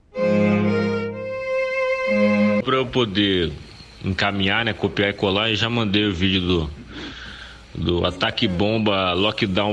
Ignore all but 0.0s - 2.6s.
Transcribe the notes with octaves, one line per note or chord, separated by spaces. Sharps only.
G#2 F3 G#3 C5
A#4
C5
G#2 G#3